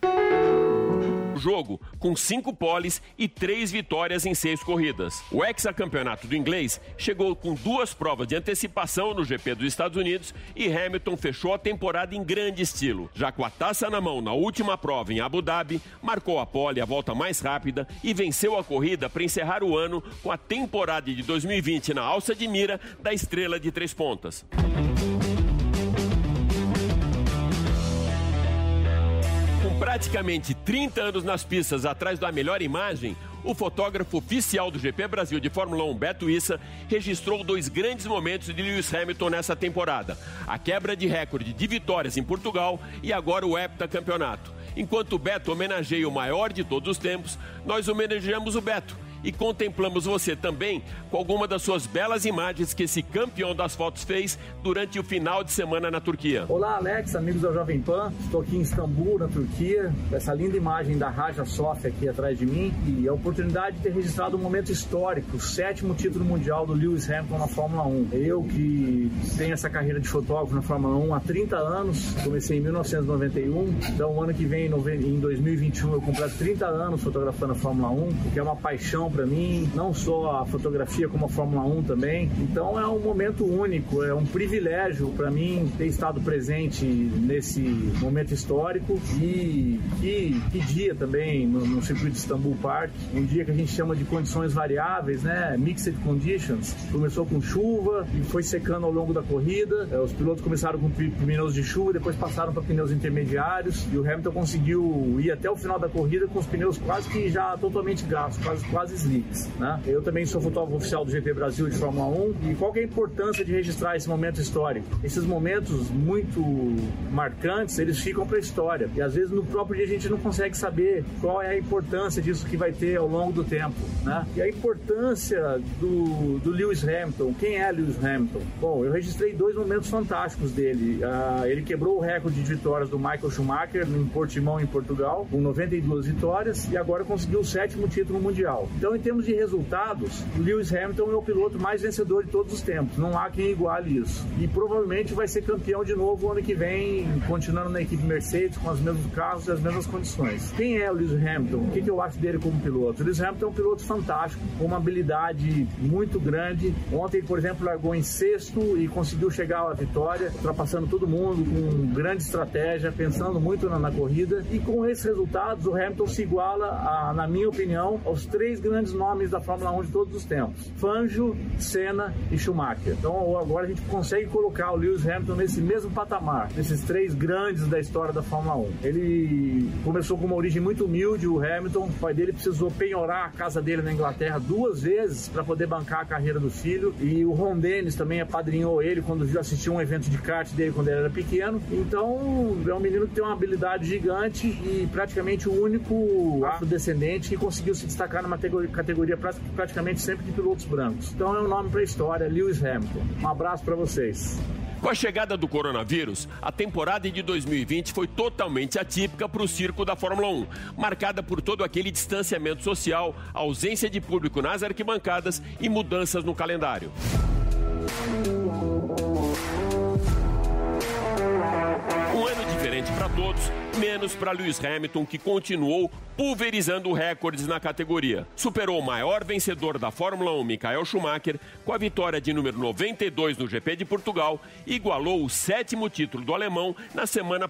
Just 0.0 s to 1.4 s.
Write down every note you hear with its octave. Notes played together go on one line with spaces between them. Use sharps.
F#4
G#4
E3 F#4 A4
B3
A2
F#3
F#3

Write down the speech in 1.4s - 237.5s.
o jogo com cinco poles e três vitórias em seis corridas. O hexacampeonato do inglês chegou com duas provas de antecipação no GP dos Estados Unidos e Hamilton fechou a temporada em grande estilo. Já com a taça na mão na última prova em Abu Dhabi, marcou a pole a volta mais rápida e venceu a corrida corrida para encerrar o ano com a temporada de 2020 na alça de mira da estrela de três pontas. Com praticamente 30 anos nas pistas atrás da melhor imagem, o fotógrafo oficial do GP Brasil de Fórmula 1, Beto Issa, registrou dois grandes momentos de Lewis Hamilton nessa temporada: a quebra de recorde de vitórias em Portugal e agora o heptacampeonato. Enquanto o Beto homenageia o maior de todos os tempos, nós homenageamos o Beto e contemplamos você também com alguma das suas belas imagens que esse campeão das fotos fez durante o final de semana na Turquia. Olá, Alex, amigos da Jovem Pan. Estou aqui em Istambul, na Turquia, essa linda imagem da Raja Sofia aqui atrás de mim e a oportunidade de ter registrado um momento histórico, o sétimo título mundial do Lewis Hamilton na Fórmula 1. Eu que tenho essa carreira de fotógrafo na Fórmula 1 há 30 anos, comecei em 1991, então ano que vem, em 2021, eu completo 30 anos fotografando a Fórmula 1, que é uma paixão para mim, não só a fotografia como a Fórmula 1 também. Então é um momento único, é um privilégio para mim ter estado presente nesse momento histórico e que, que dia também no, no, circuito de Istanbul Park, um dia que a gente chama de condições variáveis, né? Mixed conditions. Começou com chuva e foi secando ao longo da corrida. É, os pilotos começaram com pneus de chuva, depois passaram para pneus intermediários e o Hamilton conseguiu ir até o final da corrida com os pneus quase que já totalmente gastos, quase, quase slicks, né? Eu também sou fotógrafo oficial do GP Brasil de Fórmula 1 e qual é a importância de registrar esse momento histórico? Esses momentos muito marcantes, eles ficam para a história. E às vezes no próprio dia a gente não consegue saber qual é a importância disso que vai ter ao longo do tempo, né? E a importância do, do Lewis Hamilton, quem é Lewis Hamilton? Bom, eu registrei dois momentos fantásticos dele. Uh, ele quebrou o recorde de vitórias do Michael Schumacher em Portimão, em Portugal, com 92 vitórias, e agora conseguiu o sétimo título mundial. Então, em termos de resultados, Lewis Hamilton é o piloto mais vencedor de todos os tempos. Não há quem iguale isso. E provavelmente vai ser campeão de novo ano que vem, continuando na equipe Mercedes, com os mesmos carros e as mesmas condições. Quem é o Lewis Hamilton? O que, que eu acho dele como piloto? O Lewis Hamilton é um piloto fantástico, com uma habilidade muito grande. Ontem, por exemplo, largou em sexto e conseguiu chegar à vitória, ultrapassando todo mundo com grande estratégia, pensando muito na, na corrida. E com esses resultados, o Hamilton se iguala, a, na minha opinião, aos três grandes nomes da Fórmula 1 de todos os tempos: Fangio, Senna e Schumacher. Então agora a gente consegue colocar o Lewis Hamilton nesse mesmo patamar, nesses três grandes da história da Fórmula 1. Ele começou com uma origem muito humilde, o Hamilton, o pai dele precisou penhorar a casa dele na Inglaterra duas vezes para poder bancar a carreira do filho. E o Ron Dennis também apadrinhou ele quando viu assistir um evento de kart dele quando ele era pequeno. Então é um menino que tem uma habilidade gigante e praticamente o único afrodescendente que conseguiu se destacar numa categoria praticamente sempre de pilotos brancos. Então é um nome para a história, Lewis Hamilton. Um abraço para vocês. Com a chegada do coronavírus, a temporada de 2020 foi totalmente atípica para o circo da Fórmula 1, marcada por todo aquele distanciamento social, ausência de público nas arquibancadas e mudanças no calendário. Um ano diferente para todos, menos para Lewis Hamilton, que continuou pulverizando recordes na categoria. Superou o maior vencedor da Fórmula 1, Michael Schumacher, com a vitória de número 92 no GP de Portugal e igualou o sétimo título do alemão na semana